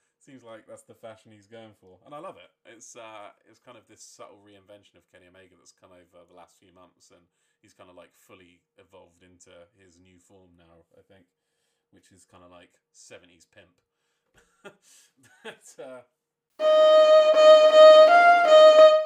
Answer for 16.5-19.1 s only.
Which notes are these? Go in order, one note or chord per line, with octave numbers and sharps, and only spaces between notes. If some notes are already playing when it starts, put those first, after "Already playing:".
D#5
D#5
D#5
F5
D#5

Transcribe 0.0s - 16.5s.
seems like that's the fashion he's going for, and I love it. It's uh, it's kind of this subtle reinvention of Kenny Omega that's come over the last few months, and he's kind of like fully evolved into his new form now. I think, which is kind of like seventies pimp. but uh,